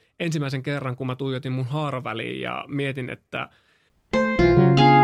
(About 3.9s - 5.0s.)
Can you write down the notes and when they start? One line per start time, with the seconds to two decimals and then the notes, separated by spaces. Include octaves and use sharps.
4.13 A3 C5
4.39 B1 E3 F4
4.57 C#3 F#3
4.77 B3 D4 G#4 F5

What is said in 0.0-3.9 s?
ensimmäisen kerran, kun mä tuijotin mun haaraväliin ja mietin, että